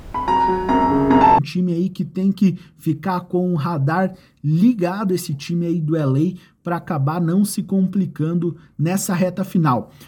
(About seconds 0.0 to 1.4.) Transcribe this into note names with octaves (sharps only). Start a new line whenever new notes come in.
B5
F#3 A#5
F#3
F#2 A#5
C#3
F#2 A#5
A5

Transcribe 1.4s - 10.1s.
time aí que tem que ficar com o radar ligado esse time aí do LA para acabar não se complicando nessa reta final.